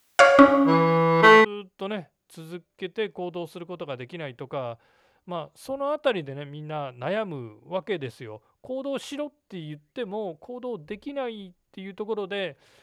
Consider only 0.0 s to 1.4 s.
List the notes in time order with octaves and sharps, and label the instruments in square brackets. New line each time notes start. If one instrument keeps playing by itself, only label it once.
[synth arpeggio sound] C#5 F5
C#4
[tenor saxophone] E3
A3